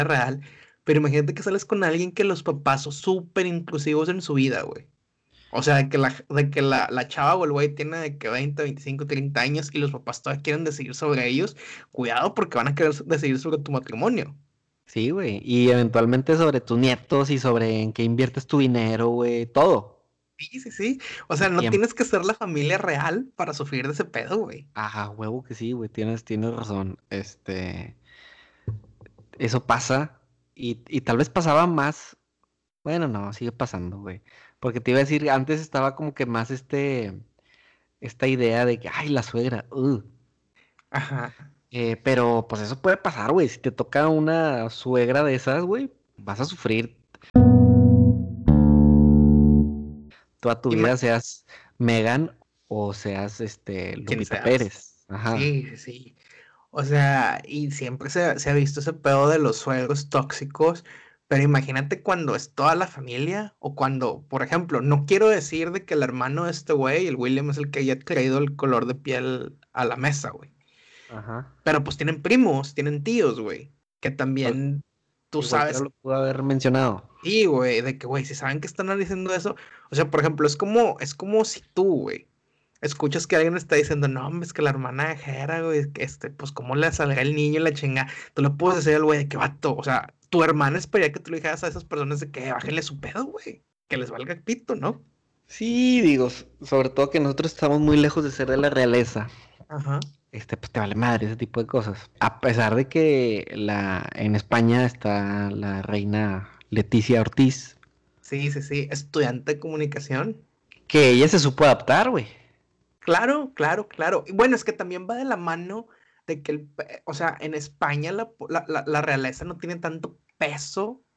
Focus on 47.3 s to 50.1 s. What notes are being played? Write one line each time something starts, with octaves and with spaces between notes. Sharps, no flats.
F#2 A#2 B3
D2